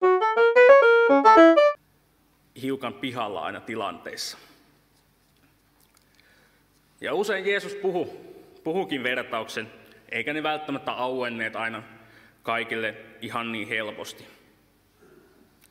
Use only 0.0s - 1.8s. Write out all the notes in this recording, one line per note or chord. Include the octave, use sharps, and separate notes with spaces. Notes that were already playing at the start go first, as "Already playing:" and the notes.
F#4
A4
A#4
B4
C#5
A#4
C#4
A4
E4
D5